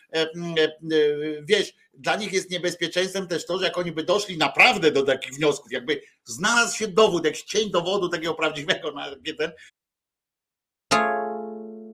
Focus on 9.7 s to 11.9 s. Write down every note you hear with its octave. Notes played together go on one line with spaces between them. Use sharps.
A3 F4 G#4 C#5